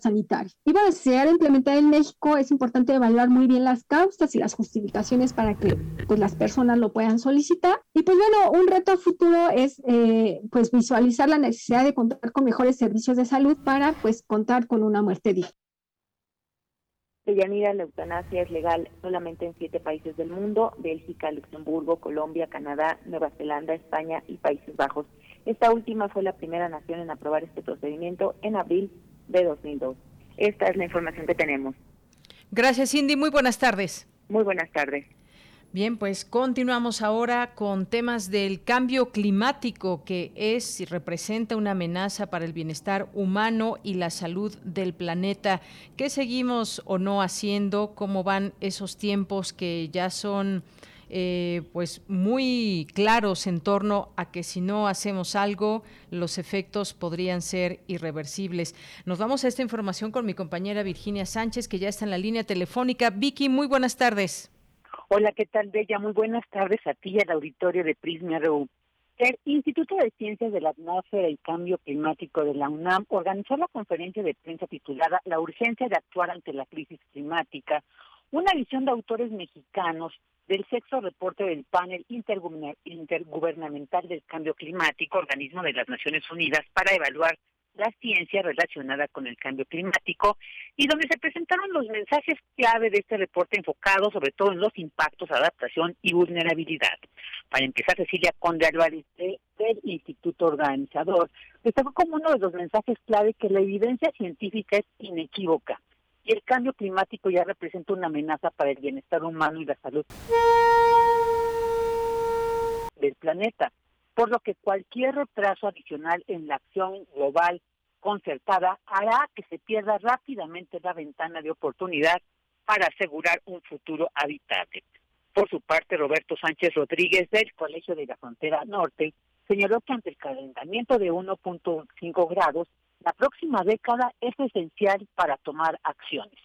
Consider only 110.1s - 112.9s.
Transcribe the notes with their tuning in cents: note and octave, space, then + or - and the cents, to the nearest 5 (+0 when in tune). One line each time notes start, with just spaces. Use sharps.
A#4 +0
A#4 -25